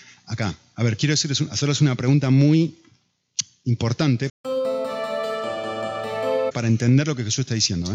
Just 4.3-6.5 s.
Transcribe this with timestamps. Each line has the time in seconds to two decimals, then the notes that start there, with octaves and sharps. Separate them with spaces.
4.45 C4
4.65 A3
4.85 A3 D5
5.04 A3
5.23 A4 D5
5.44 A2
5.64 A2 D5
5.83 A2
6.04 A3 A4
6.23 C4